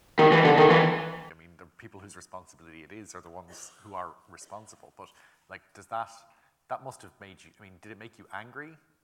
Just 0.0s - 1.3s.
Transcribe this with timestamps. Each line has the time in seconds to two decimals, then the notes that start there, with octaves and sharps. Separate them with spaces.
0.19 D#3
0.32 E3
0.45 D3
0.58 D#3
0.71 E3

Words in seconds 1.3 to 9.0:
I mean, the people whose responsibility it is are the ones who are responsible. But, like, does that, that must have made you, I mean, did it make you angry